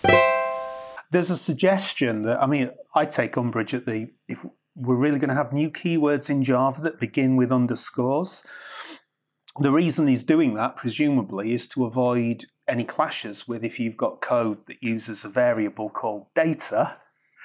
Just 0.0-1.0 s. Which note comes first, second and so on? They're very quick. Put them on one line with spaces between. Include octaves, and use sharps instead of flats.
G5 E5 C5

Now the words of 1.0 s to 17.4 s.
There's a suggestion that I mean, I take umbrage at the if we're really going to have new keywords in Java that begin with underscores. The reason he's doing that, presumably, is to avoid any clashes with if you've got code that uses a variable called data,